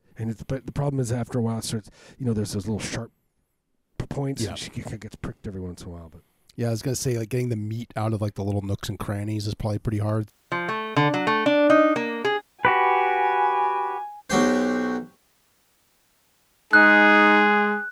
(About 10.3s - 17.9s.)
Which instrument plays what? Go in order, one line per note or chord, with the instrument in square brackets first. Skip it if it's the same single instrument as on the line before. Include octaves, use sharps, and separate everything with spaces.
[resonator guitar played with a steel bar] F3
A3
D3
F#3
A3
D4
D#4
A#3
G#4
[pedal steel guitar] F#4 G4 B4 [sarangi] G#5
[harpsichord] B1 F#3 G4 C5
[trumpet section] G#3 [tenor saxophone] D#4 [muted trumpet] G#4 [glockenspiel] F#6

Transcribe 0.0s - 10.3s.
And it's but the problem is after a while it starts. You know, there's those little sharp points, Yeah. and she gets pricked every once in a while. But Yeah, I was gonna say like getting the meat out of like the little nooks and crannies is probably pretty hard.